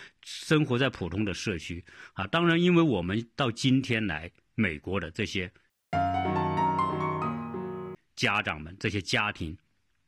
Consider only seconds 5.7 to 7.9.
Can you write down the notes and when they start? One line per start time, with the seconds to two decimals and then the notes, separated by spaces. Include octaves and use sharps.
5.93 F#2 F5
6.14 F#5
6.25 D#3 F#3
6.36 A5
6.57 F#2 A#5
6.79 C6
6.90 D#3 F#3
7.01 C#6
7.22 A#2 D#6
7.54 F#3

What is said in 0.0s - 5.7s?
生活在普通的社区啊。当然，因为我们到今天来美国的这些